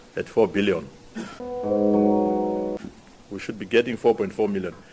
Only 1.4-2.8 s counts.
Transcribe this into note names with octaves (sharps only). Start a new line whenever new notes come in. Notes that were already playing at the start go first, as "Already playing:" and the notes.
Already playing: B3
G#2
F#3
F#3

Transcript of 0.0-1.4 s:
at 4 billion.